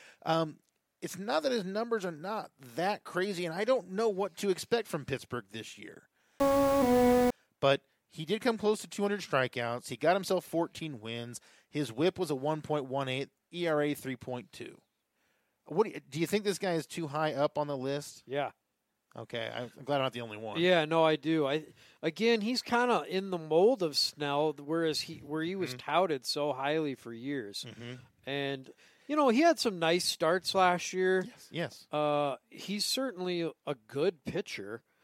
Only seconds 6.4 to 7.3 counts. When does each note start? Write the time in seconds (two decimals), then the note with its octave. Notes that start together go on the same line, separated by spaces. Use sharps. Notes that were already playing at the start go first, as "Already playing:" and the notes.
Already playing: C#4
6.82 B3